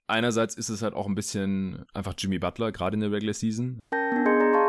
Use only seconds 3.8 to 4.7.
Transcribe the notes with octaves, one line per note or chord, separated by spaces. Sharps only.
C#4 A#4 G5 A5 G6 A#6
B3 D4
G#4 D#5 C6 G6 G#6 C#7
G#4 D5 A#5 G6 A#6
F5 A5 C6 C#6